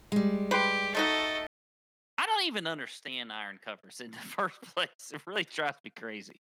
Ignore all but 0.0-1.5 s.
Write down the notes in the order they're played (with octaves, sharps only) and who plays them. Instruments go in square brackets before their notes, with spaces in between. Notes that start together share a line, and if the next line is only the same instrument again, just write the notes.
[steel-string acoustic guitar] G3 G#3
[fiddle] G4 [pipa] B4 C5 B5
[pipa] A3 D#4 F#4 [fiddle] A4 D#5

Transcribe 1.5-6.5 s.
I don't even understand iron covers in the first place. It really drives me crazy.